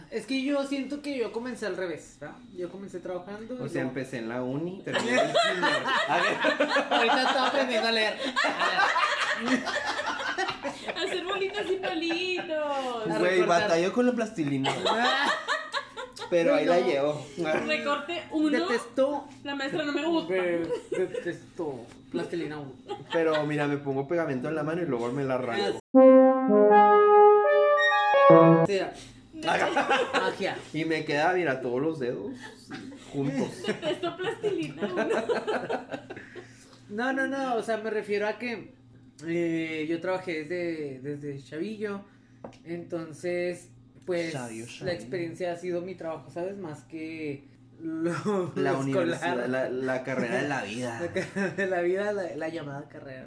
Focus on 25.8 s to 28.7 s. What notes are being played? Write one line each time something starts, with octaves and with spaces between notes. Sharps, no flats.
C4
G#3
G#4
D5
A#6
G#5
C#5
E3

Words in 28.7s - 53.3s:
sea, magia. Y me queda, mira, todos los dedos juntos. Detesto plastilina. No, no, no, o sea, me refiero a que eh, yo trabajé desde, desde chavillo, entonces, pues, Sabio, la experiencia ha sido mi trabajo, ¿sabes? Más que lo, La lo universidad, escolar. la, la carrera de la vida. La carrera de la vida, la, la llamada carrera.